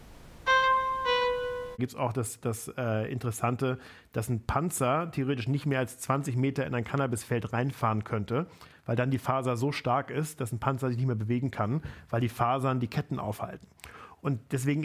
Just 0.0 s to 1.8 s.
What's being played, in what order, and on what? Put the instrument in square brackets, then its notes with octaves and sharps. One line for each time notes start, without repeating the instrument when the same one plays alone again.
[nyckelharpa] C5
B4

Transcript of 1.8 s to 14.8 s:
gibt's auch das, das äh, Interessante, dass ein Panzer theoretisch nicht mehr als 20 Meter in ein Cannabisfeld reinfahren könnte, weil dann die Faser so stark ist, dass ein Panzer sich nicht mehr bewegen kann, weil die Fasern die Ketten aufhalten. Und deswegen